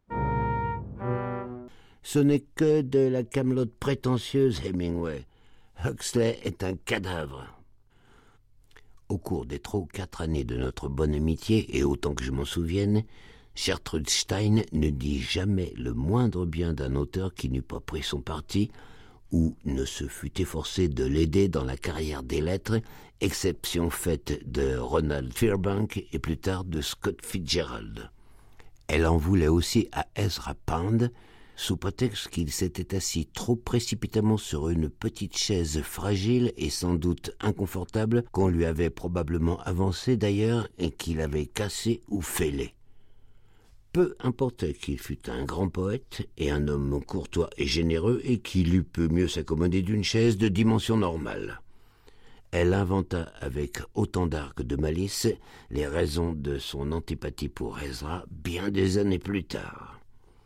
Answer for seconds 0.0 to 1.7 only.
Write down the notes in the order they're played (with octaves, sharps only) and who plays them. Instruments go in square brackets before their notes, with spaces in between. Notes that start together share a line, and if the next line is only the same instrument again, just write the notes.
[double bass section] C2 A#2 C#3 [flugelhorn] A#4
[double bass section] G1
[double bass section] B2 [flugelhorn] G3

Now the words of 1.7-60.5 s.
Ce n'est que de la camelote prétentieuse, Hemingway. Huxley est un cadavre. Au cours des trois ou quatre années de notre bonne amitié, et autant que je m'en souvienne, Gertrude Stein ne dit jamais le moindre bien d'un auteur qui n'eût pas pris son parti, ou ne se fût efforcé de l'aider dans la carrière des lettres, exception faite de Ronald Fairbank et plus tard de Scott Fitzgerald. Elle en voulait aussi à Ezra Pound, sous prétexte qu'il s'était assis trop précipitamment sur une petite chaise fragile et sans doute inconfortable qu'on lui avait probablement avancée d'ailleurs et qu'il avait cassée ou fêlée. Peu importe qu'il fût un grand poète et un homme courtois et généreux et qu'il eût peu mieux s'accommoder d'une chaise de dimension normale. Elle inventa avec autant d'art que de malice les raisons de son antipathie pour Ezra bien des années plus tard.